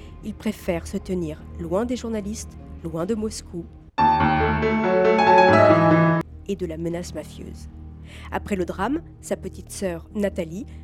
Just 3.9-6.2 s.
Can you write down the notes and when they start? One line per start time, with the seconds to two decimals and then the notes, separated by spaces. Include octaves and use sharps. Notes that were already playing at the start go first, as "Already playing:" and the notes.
3.98 D#2 A5
4.20 D#2
4.40 A3
4.62 A3
4.84 F#3
5.05 A3
5.18 G#5
5.27 F#3 A5
5.38 G#5
5.48 G#2 E5
5.58 D#5
5.70 E3
5.91 E3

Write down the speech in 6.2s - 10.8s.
et de la menace mafieuse. Après le drame, sa petite sœur Nathalie